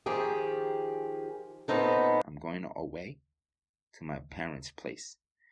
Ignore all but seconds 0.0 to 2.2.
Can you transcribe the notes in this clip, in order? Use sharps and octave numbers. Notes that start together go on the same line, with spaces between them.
D#3 F3 G4 G#4
A#2 G#3 B3 C4 D#4 A4